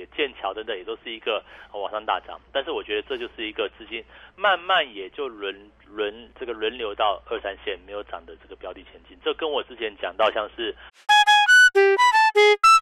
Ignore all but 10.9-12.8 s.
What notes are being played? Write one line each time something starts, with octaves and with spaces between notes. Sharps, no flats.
G#5
G#5
F#6
G4
B5
A5
G#4
E6